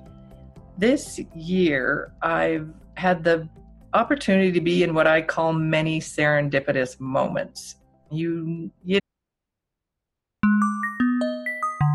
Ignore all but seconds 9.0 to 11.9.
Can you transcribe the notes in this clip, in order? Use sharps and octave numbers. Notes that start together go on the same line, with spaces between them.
G#3
D6
A#6
B3
D#5
B6
D#6
D3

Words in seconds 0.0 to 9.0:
This year, I've had the opportunity to be in what I call many serendipitous moments. You you